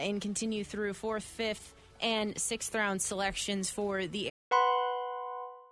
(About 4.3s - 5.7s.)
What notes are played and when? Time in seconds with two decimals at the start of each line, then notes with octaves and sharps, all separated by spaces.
4.51 B4 F#5 B5 C6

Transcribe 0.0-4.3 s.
and continue through fourth, fifth, and sixth round selections for the